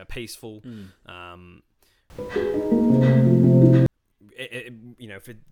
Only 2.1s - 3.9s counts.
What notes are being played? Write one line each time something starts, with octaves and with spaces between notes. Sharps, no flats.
B4
G#4
D#4
A#3
C3
A3
F3
C3
E4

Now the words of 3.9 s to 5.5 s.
it, it- you know, for